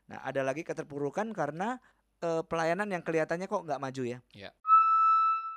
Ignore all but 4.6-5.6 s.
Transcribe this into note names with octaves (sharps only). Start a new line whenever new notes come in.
E6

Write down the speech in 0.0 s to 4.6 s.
nah ada lagi keterpurukan karena eh, pelayanan yang kelihatannya kok nggak maju ya. Ya.